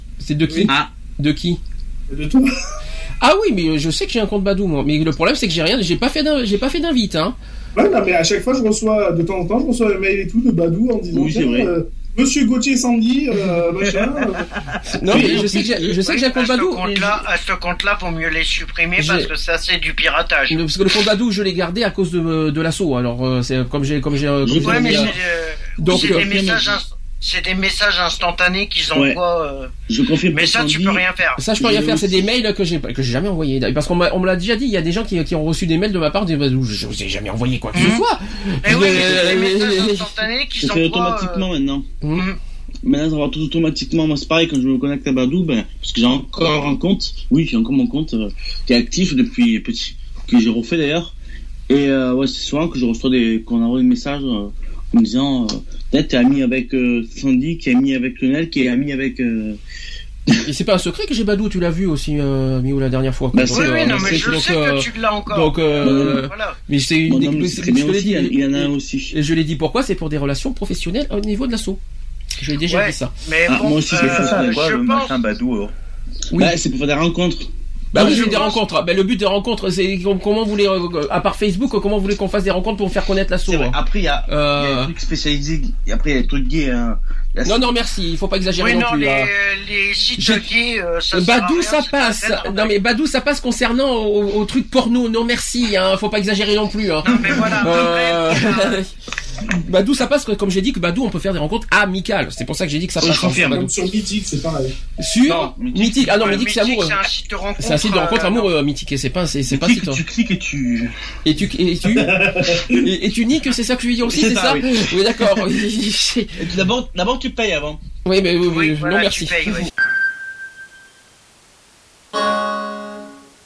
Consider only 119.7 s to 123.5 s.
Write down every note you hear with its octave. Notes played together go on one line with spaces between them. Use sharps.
G6
G#3 C#4 F#4 G#4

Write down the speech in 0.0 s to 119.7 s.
C'est de qui? Ah, De qui? De toi. Ah oui, mais je sais que j'ai un compte Badou, moi. Mais le problème, c'est que j'ai rien, j'ai pas fait, j'ai pas fait d'invite, hein. Ouais, non, mais à chaque fois, je reçois, de temps en temps, je reçois un mail et tout de Badou en disant Oui, c'est vrai. Euh, Monsieur Gauthier Sandy, euh, machin. euh, Non, mais je sais que j'ai, je sais que j'ai un compte Badou. mais compte-là, à ce compte-là, vaut mieux les supprimer parce que ça, c'est du piratage. Parce que le compte Badou, je l'ai gardé à cause de, de l'assaut. Alors, euh, c'est comme j'ai, comme j'ai, euh, comme Ouais, j'ai Ouais, mais dit, c'est euh, euh, Donc, c'est euh, des messages, inst- c'est des messages instantanés qu'ils envoient. euh, je confirme. Mais ça, tu peux rien faire. Ça, je peux rien faire. C'est des mails que j'ai, que j'ai jamais envoyés. Parce qu'on me l'a déjà dit. Il y a des gens qui, qui ont reçu des mails de ma part de Badou. Je vous ai jamais envoyé quoi que ce Mhm. soit. Mais oui, mais c'est des Euh, messages instantanés qu'ils Ça fait envoient. automatiquement euh, maintenant. Mhm. Maintenant, ça va tout automatiquement. Moi, c'est pareil quand je me connecte à Badou, ben, parce que j'ai encore un compte. Oui, j'ai encore mon compte euh, qui est actif depuis petit, que j'ai refait d'ailleurs. Et euh, ouais, c'est souvent que je reçois des, qu'on envoie des messages euh, en me disant, euh, peut-être t'es ami avec euh, Sandy, qui est ami avec Lionel, qui est ami avec. Euh... Et c'est pas un secret que j'ai Badou. Tu l'as vu aussi, euh, Miou, la dernière fois. Bah, Oui, c'est- oui, euh, non, mais je donc, sais euh, que tu l'as encore. Donc, euh, Voilà. mais c'est une Mon des- homme, mais très bien je aussi, dit. il y en a un aussi. Et je l'ai dit pourquoi? C'est pour des relations professionnelles au niveau de l'assaut. Je l'ai déjà Ouais. dit ça. Mais Ah, bon, moi aussi, euh, c'est ça, C'est quoi je le pense. machin Badou alors? Oui. Ouais, c'est pour faire des rencontres. Bah oui, j'ai des rencontres. Bah, le but des rencontres, c'est com- comment vous voulez, euh, à part Facebook, comment vous voulez qu'on fasse des rencontres pour faire connaître C'est vrai. hein Après, il y a, il y a Euh, des trucs spécialisés. Et après, il y a des trucs gays. Hein. Non, non, merci. Il faut pas exagérer Oui, non, non, plus. les, hein. les sites gays, euh, ça Badou, rien, ça c'est passe. la Non mais Badou, ça passe concernant au, au truc porno. Non merci. Hein. Faut pas exagérer non plus. Hein. Non, mais voilà, Euh, Badou, ça passe comme j'ai dit que Badou, on peut faire des rencontres amicales. C'est pour ça que j'ai dit que ça Oui, passe. je confirme. Sur Mythique, c'est pareil. Sur Non, Mythique, Mythique. Ah non, euh, Mythique, c'est amoureux. C'est un site de rencontre. C'est un site de rencontre euh, amoureux, Mythique. Et c'est pas, c'est, pas cliques, site. tu cliques et tu. Et tu, et tu, et, et tu niques, c'est ça que tu veux dire aussi, C'est c'est ça ça, Oui, d'accord. D'abord, d'abord, tu payes avant. oui, mais oui, oui, Oui, non voilà, merci. tu payes, oui.